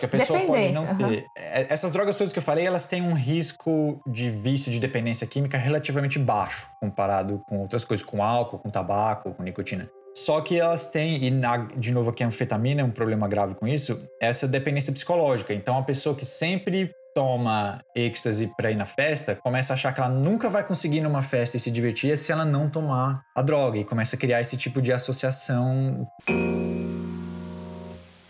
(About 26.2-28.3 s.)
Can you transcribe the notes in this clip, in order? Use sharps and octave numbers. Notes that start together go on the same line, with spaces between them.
F2 G3 A#3 F#4 D7 D#7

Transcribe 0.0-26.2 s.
A pessoa pode não ter. É, essas drogas todas que eu falei, elas têm um risco de vício de dependência química relativamente baixo, comparado com outras coisas, com álcool, com tabaco, com nicotina. Só que elas têm, e na, de novo aqui a anfetamina é um problema grave com isso, essa dependência psicológica. Então a pessoa que sempre toma êxtase para ir na festa, começa a achar que ela nunca vai conseguir ir numa festa e se divertir se ela não tomar a droga e começa a criar esse tipo de associação